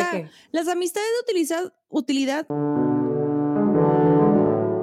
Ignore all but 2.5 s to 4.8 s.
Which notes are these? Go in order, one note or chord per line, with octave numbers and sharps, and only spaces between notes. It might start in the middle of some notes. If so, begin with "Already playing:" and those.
Already playing: D3
B2
D3
G#3
F#3
D3 E3
F#3
E3
G#3
A2 F#3